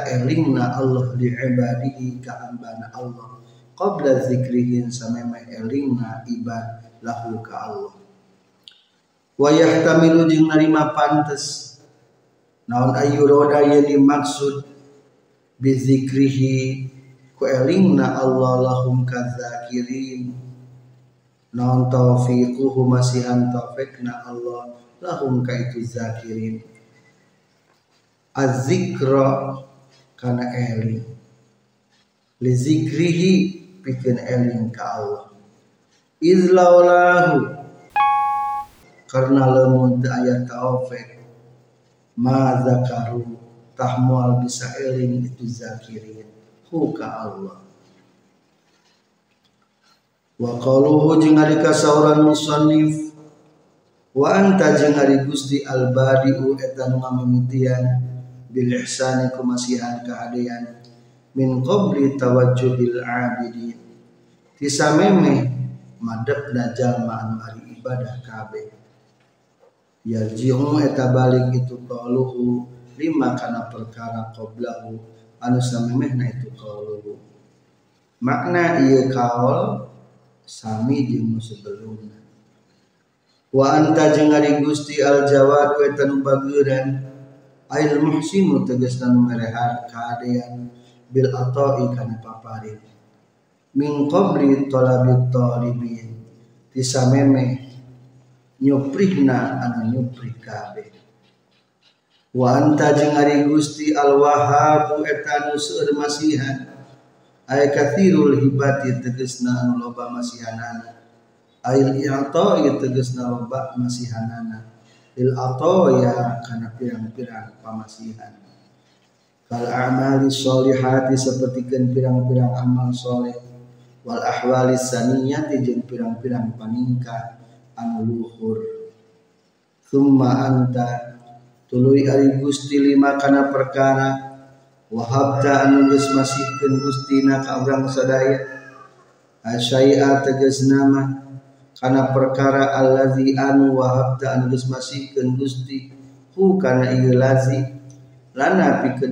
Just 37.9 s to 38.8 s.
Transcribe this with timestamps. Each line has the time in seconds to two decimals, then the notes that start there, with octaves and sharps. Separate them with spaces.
37.96 G#5 C#6